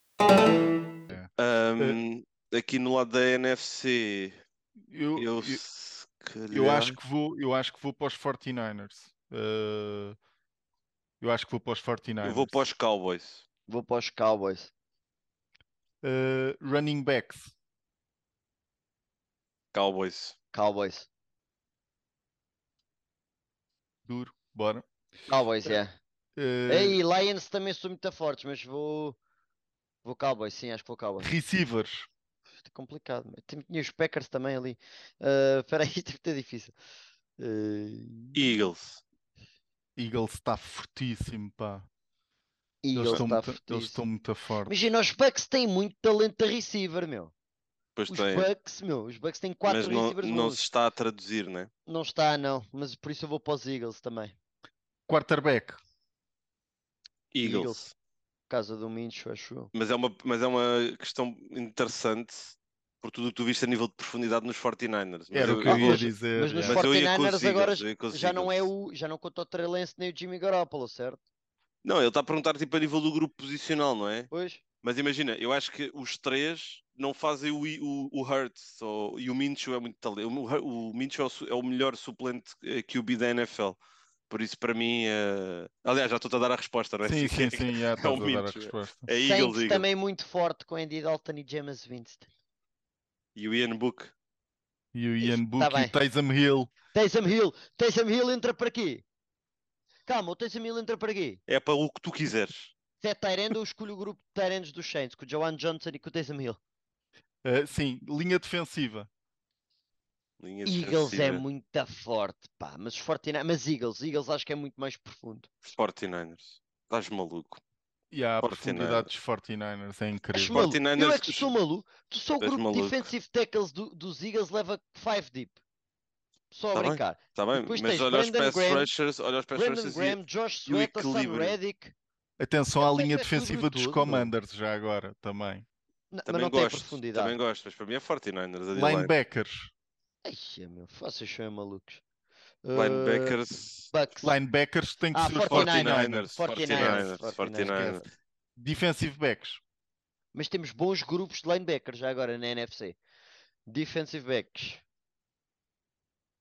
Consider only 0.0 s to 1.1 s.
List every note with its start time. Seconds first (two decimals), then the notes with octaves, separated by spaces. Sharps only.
0.20 G#3
0.29 G3
0.37 A3
0.46 E3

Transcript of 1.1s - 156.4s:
yeah. Ahm, aqui no lado da NFC, Eu, eu, eu, se eu calhar- acho que vou, eu acho que vou para os 49ers. Uh, eu acho que vou para os 49ers. eu vou para os Cowboys. Vou para os Cowboys. Uh, running backs. Cowboys. Cowboys. Duro. Bora. Cowboys, é. Uh, Ei, Lions também sou muito fortes, mas vou. Vou Cowboys, sim, acho que vou Cowboys. receivers. É complicado. Tinha os Packers também ali. Espera aí, isto é muito difícil. Ah, Eagles. Eagles está fortíssimo, pá. Eles Eagles estão está muito, eles fortíssimo. estão muito fortes. Imagina, os Bucks têm muito talento a receiver, meu. Pois Os tem. Bucks, meu, os Bucks têm quatro Mas não, receivers não bons. se está a traduzir, né? Não está, não. Mas por isso eu vou para os Eagles também. Quarterback. Eagles. Eagles. Casa do Mincho, acho eu. Mas é uma, mas é uma questão interessante por tudo o que tu viste a nível de profundidade nos 49ers. Mas Era o que eu eu ia dizer. Mas nos eu os 49ers agora eu já não é o. Já não conta o Trey Lance nem o Jimmy Garoppolo, certo? Não, ele está a perguntar tipo a nível do grupo posicional, não é? Pois. Mas imagina, eu acho que os três não fazem o, o, o Hurts ou, e o Minshew é muito talento. O, o Minshew é o, é o melhor suplente eh, QB da NFL. Por isso, para mim, eh, aliás, já estou a dar a resposta, não é? Sim, sim, sim, já é estás o a dar a resposta. É Eagles, Saints Eagles. também muito forte com Andy Dalton e James Winston. E o Ian Book. E o Isso, Ian tá Book e bem. o Taysom Hill. Taysom Hill, Taysom Hill entra para quê? Calma, o Taysom Hill entra para quê? É para o que tu quiseres. Se é Tyrande, eu escolho o grupo de Tyrands dos Saints, com o Joan Johnson e com o Taysom Hill. Uh, sim, linha defensiva. Linha Eagles é defensiva. muito forte, pá. Mas os 49 mas Eagles, Eagles acho que é muito mais profundo. 49ers. Estás maluco. E a 49ers. profundidade dos 49ers é Acho incrível. Eu 49ers é que sou maluco. Tu só o grupo de maluco. defensive tackles do- dos Eagles leva 5 deep. Só a Tá bem, brincar. Está bem, Depois mas tens olha os pass Graham, rushers, olha os pass Brandon rushers e Graham, Josh e o Sweat, Sam equilíbrio. Reddick. Atenção à é linha é defensiva dos tudo. Commanders já agora também. Não, mas também não tem gosto, profundidade. também gosto, mas para mim é 49ers. a D-line. Linebackers. Ai, meu, vocês são malucos. Linebackers, Uh, Bucks. Linebackers tem que Ah, ser os 49ers, 49ers. 49ers, 49ers, 49ers. esquece. Defensive backs. Mas temos bons grupos de linebackers já agora na NFC. Defensive backs.